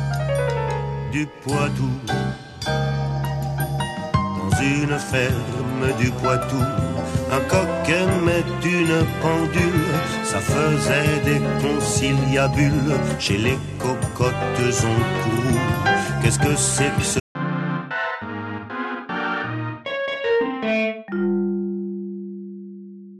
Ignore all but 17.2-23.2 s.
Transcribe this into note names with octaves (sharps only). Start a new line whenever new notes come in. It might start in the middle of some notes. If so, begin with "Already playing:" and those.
D3 F3 C4
B4 C5 E5 F#5 A5 A#5
G#2 A#3
B3 C4 F4 G#4
F#3 A#3 D4 A4 G5 F6
A#2 D#4
C#5
C#5
A#4
C4
A3
G3 F4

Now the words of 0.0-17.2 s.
du Poitou. Dans une ferme du Poitou, un coq aimait une pendule, ça faisait des conciliabules. Chez les cocottes courroux. Qu'est-ce que c'est que ce